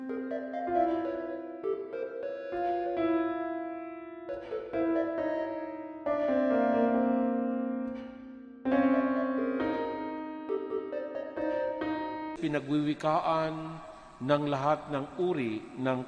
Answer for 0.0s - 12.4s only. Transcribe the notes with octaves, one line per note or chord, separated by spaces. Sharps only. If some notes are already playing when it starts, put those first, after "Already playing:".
Already playing: C4
G#4 A#4
D5 E5
D#5 F5
F4
E4 D5 E5
B4 C#5
G4 A4
A#4 C5
B4 C#5
F4
E4
B4 C#5
A4 B4
E4 A#4 C5
D5 E5
D#4 C#5 D#5
D4 D5 E5
C4
A#3
A#3
C4
C4
C#4 D#5 F5
D5 E5
D5 E5
G#4 A#4
D#4
G4 A4
G4 A4
C5 D5
C#5 D#5
D#4 C5 D5
D#4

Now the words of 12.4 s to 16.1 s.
pinagwiwikaan ng lahat ng uri ng